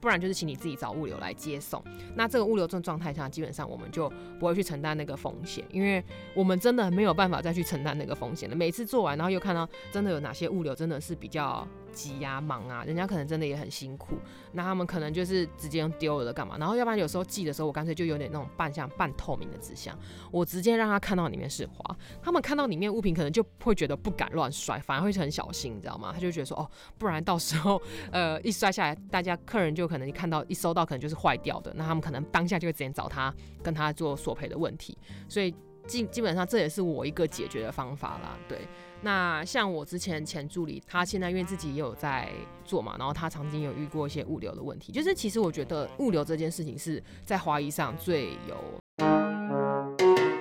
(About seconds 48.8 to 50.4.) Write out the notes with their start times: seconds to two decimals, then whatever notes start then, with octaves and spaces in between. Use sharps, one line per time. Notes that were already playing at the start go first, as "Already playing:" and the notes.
48.99 D#3 G#3
49.49 C#3
49.99 F#3
50.17 D#3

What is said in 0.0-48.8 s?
不然就是请你自己找物流来接送。那这个物流这种状态下，基本上我们就就不会去承担那个风险，因为我们真的没有办法再去承担那个风险了。每次做完，然后又看到真的有哪些物流真的是比较急呀、忙啊，人家可能真的也很辛苦，那他们可能就是直接用丢了的干嘛？然后要不然有时候寄的时候，我干脆就有点那种半像半透明的纸箱，我直接让他看到里面是花，他们看到里面物品可能就会觉得不敢乱摔，反而会很小心，你知道吗？他就觉得说哦，不然到时候呃一摔下来，大家客人就可能一看到一收到可能就是坏掉的，那他们可能当下就会直接找他跟他。做索赔的问题，所以基基本上这也是我一个解决的方法啦。对，那像我之前前助理，他现在因为自己也有在做嘛，然后他曾经有遇过一些物流的问题，就是其实我觉得物流这件事情是在华谊上最有